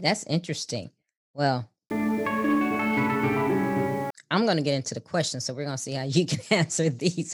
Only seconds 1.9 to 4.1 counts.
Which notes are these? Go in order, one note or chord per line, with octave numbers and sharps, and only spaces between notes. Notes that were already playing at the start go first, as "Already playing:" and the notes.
A3 D4
A3
C#5
D4 C#5
F#4
A3
A4
C#3 B4
A4
C#3 G4
E4
G3 C#4
C#3